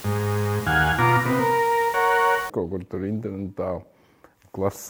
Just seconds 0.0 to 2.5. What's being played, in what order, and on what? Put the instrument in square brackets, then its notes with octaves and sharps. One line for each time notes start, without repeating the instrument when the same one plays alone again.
[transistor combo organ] G#2
D#2 F5 F#5 G#5
B2 F4 A#5 D6
C3 B3
A#4
A#4 C#5 F#5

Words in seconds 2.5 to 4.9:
kaut kur tur internetā klases